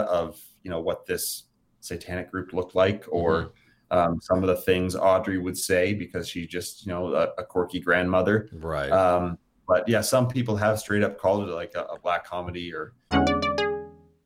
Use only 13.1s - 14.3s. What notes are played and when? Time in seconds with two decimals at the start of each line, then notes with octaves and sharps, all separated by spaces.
13.11 E2 D3 G#3 C#4 F#5
13.27 D5
13.42 D5
13.58 G#4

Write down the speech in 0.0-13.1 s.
of you know what this satanic group looked like, or mm-hmm. Um, some of the things Audrey would say because she's just you know a, a quirky grandmother, right? Um, but yeah, some people have straight up called it like a, a black comedy or